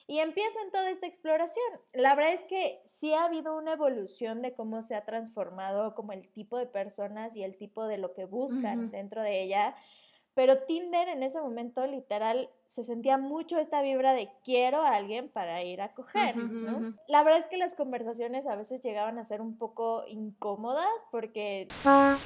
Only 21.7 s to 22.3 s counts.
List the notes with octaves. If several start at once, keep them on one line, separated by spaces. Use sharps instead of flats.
C#4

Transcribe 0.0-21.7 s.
Y empiezo en toda esta exploración. La verdad es que sí ha habido una evolución de cómo se ha transformado como el tipo de personas y el tipo de lo que buscan dentro de ella. Pero Tinder en ese momento literal se sentía mucho esta vibra de quiero a alguien para ir a coger, ¿no? La verdad es que las conversaciones a veces llegaban a ser un poco incómodas porque